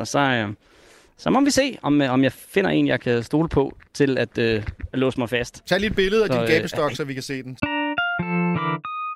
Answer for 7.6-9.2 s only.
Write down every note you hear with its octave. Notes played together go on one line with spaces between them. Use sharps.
D4 A#5
F5
F3 A4
D3 E3 A#4 B5 D6
D#6